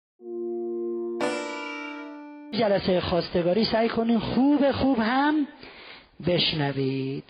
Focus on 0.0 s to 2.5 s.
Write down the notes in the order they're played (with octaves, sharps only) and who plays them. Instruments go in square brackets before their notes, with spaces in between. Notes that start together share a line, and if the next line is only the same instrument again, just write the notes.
[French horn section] A#3 F4
[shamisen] B3 D5 [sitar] D4 [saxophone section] E4 A#4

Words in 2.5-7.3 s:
جلسه خواستگاری سعی کنین خوب خوب هم بشنوید.